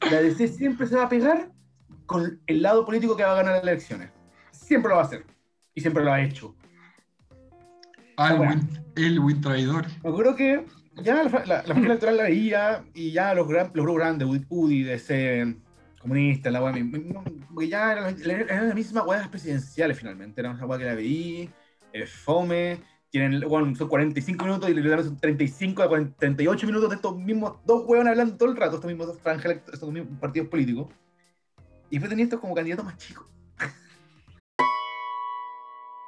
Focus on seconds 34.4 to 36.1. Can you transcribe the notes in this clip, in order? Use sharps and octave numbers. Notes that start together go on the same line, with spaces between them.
B5 C#6